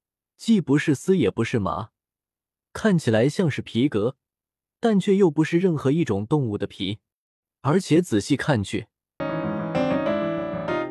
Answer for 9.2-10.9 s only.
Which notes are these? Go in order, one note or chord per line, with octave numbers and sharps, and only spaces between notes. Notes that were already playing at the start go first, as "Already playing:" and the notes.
Already playing: G#1 C#4 D#4
E3
G#2
E3
G#1 C4 D4
G#1 C#4 D#4
G#2 D4 E4
E3
A1
A1
C3 D#4 F4